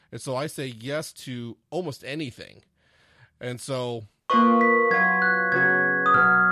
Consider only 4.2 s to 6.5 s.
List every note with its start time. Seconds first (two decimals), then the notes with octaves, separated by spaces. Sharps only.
4.30 A#3 F4 B4 D#5 C#6
4.61 B6
4.91 F#3 B3 F4 G#6
5.22 F#6
5.52 C#3 F#3 B3 F#4 G#6
6.06 D#6
6.14 B2 F#3 B3 F6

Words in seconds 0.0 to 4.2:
And so I say yes to almost anything. And so